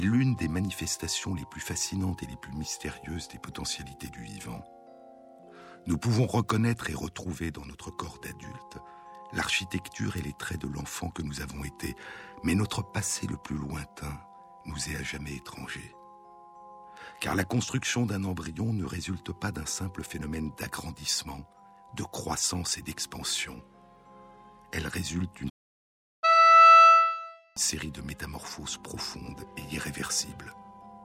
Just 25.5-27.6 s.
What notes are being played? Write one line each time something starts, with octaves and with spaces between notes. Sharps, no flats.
E5